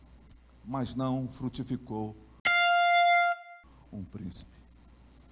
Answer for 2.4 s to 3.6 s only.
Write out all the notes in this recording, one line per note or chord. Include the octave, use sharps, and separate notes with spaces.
F5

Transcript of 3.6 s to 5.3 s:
um príncipe.